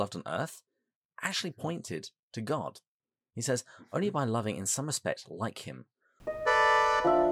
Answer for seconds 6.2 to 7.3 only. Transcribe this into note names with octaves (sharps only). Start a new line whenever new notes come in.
D#5
A4 B4 D5
F3 D4 E5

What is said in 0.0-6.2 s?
loved on earth, actually pointed to God. He says, only by loving in some respect like Him,